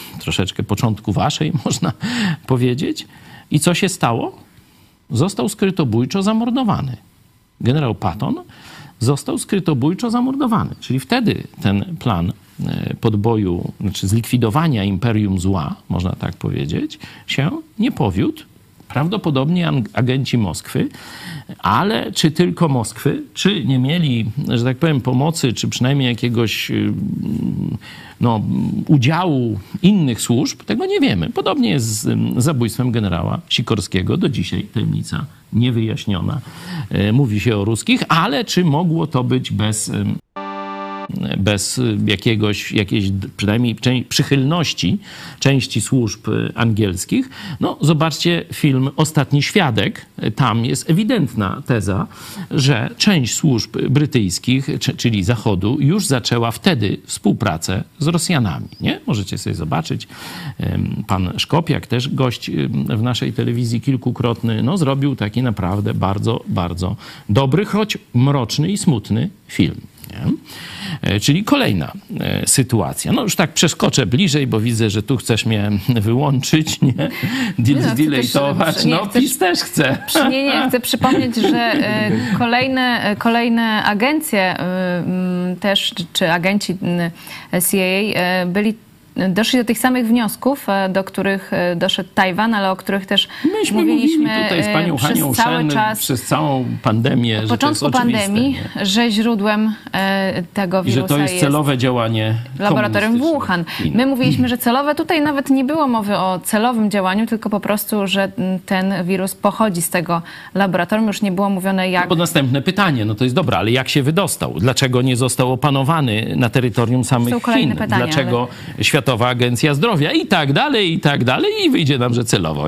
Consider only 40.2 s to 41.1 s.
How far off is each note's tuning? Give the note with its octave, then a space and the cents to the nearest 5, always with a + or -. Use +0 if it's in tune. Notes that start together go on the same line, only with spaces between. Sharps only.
G3 +10 D4 +0